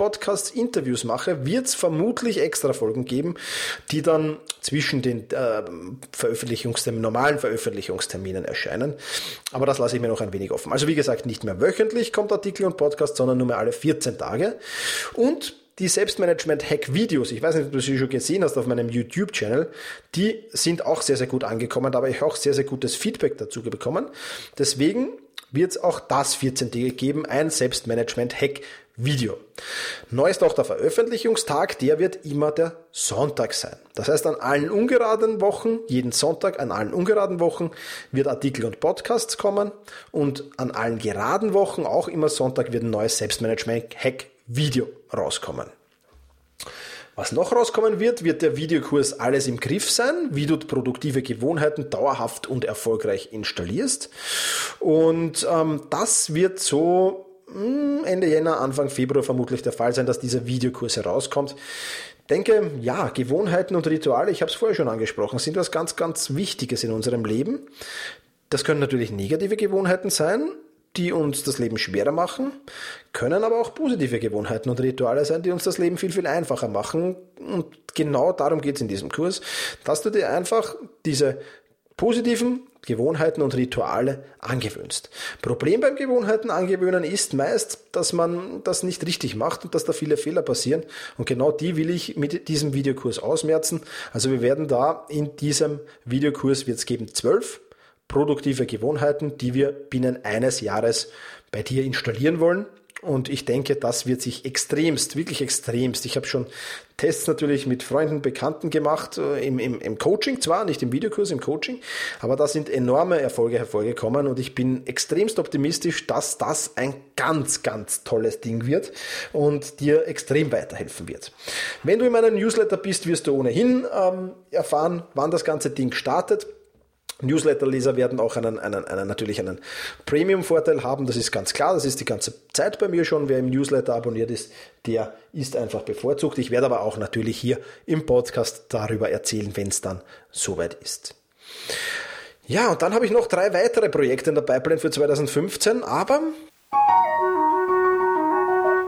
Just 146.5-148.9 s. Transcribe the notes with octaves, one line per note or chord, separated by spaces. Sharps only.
G#5 C#6
F#5 A#5
D#5
F#4
D#4
F#4
F#4 C#6
C#6
F#4 A#5
D#4 A#5
F#4 G#5
F#4 F#5
F#4 D#5